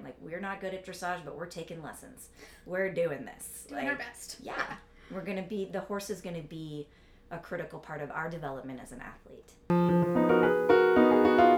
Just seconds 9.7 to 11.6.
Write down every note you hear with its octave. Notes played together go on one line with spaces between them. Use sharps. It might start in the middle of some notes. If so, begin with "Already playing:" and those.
Already playing: F3
F3
F3
B3 D#4
F#4 A#4
G#4 B4
F#4 A#4
B3 D#4
G#4
F#4
F4